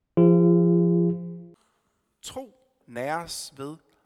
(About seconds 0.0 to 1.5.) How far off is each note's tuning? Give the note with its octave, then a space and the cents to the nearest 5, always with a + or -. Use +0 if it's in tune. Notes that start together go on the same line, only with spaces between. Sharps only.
F3 -20 F4 -40 G#4 -40